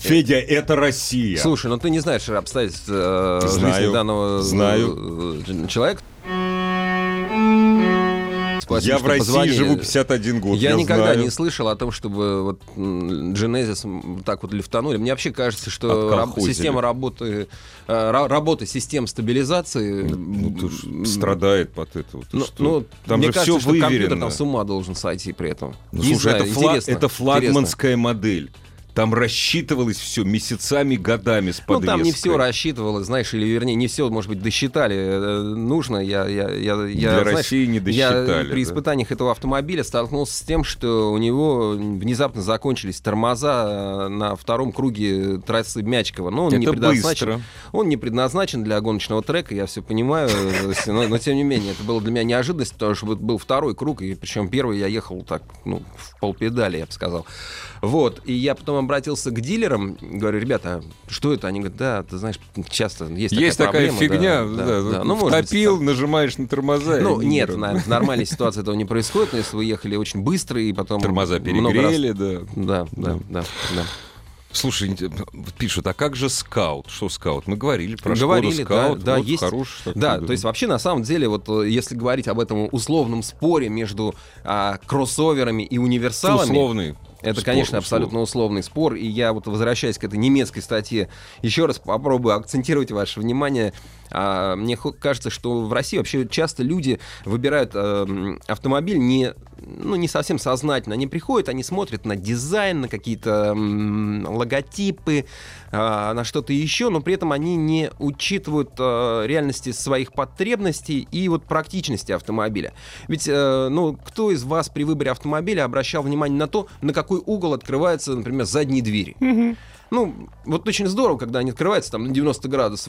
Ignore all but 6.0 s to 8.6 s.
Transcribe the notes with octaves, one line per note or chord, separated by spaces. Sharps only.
F#3 F#4
A3 A4
F#3 F#4
F#3 F#4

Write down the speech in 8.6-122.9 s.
Спасибо, я в России позвонили. живу 51 год. Я, никогда знаю. не слышал о том, чтобы вот Genesis так вот лифтанули. Мне вообще кажется, что раб- система работы, э, ра- работы систем стабилизации... Ну, страдает под это. вот. Ну, ну, Там мне же кажется, все что компьютер выверено. там с ума должен сойти при этом. Ну, Не слушай, знаю, это, фла- интересно, это флагманская модель. Там рассчитывалось все месяцами, годами с Ну, подвеской. там не все рассчитывалось, знаешь, или вернее, не все, может быть, досчитали. э, Нужно, я, я, я, я Для знаешь, России не Я досчитали. при да. испытаниях этого автомобиля столкнулся с тем, что у него внезапно закончились тормоза э, на втором круге трассы Мячкова. Но он не Это предназначен. быстро. Он не предназначен для гоночного трека, я все понимаю, э, но, но тем не менее, это было для меня неожиданность, потому что был второй круг, и причем первый я ехал так, ну, в полпедали, я бы сказал. Вот, и я потом обратился к дилерам, говорю, ребята, что это? Они говорят, да, ты знаешь, часто есть такая Есть такая проблема, фигня, да, да, да, да. Ну, быть, так. нажимаешь на тормоза. Ну, нет, не наверное, в нормальной ситуации этого не происходит, но если вы ехали очень быстро и потом... Тормоза много раз- перегрели, да. Да, да, да, да. Слушай, пишут, а как же скаут? Что скаут? Мы говорили про Говорили, Шкоду да, скаут. да, вот есть- хороший такой, Да, то есть вообще на самом деле, вот э, если говорить об этом условном споре между а, кроссоверами и универсалами, условный. Это, спор, конечно, условный. абсолютно условный спор. И я вот возвращаясь к этой немецкой статье, еще раз попробую акцентировать ваше внимание. А, мне кажется, что в России вообще часто люди выбирают э, автомобиль не, ну, не совсем сознательно. Они приходят, они смотрят на дизайн, на какие-то м, логотипы, а, на что-то еще, но при этом они не учитывают э, реальности своих потребностей и вот практичности автомобиля. Ведь, э, ну, кто из вас при выборе автомобиля обращал внимание на то, на какой угол открываются, например, задние двери? Ну, вот очень здорово, когда они открываются там на 90 градусов.